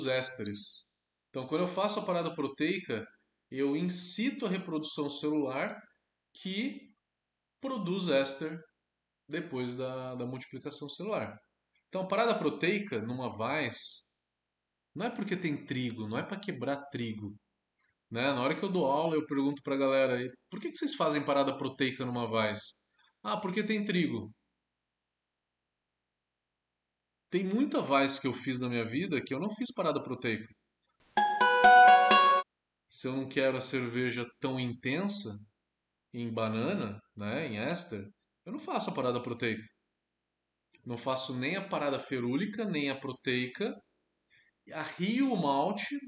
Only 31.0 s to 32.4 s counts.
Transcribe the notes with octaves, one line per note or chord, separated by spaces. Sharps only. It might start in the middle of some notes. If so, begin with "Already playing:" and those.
G#5
B4
F#5
C#5
C#5